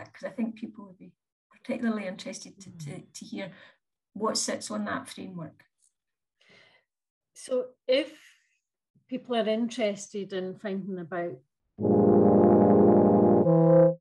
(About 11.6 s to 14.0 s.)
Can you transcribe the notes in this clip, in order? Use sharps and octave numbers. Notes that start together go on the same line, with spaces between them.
G2 A#2 F3 G#3
E3 C5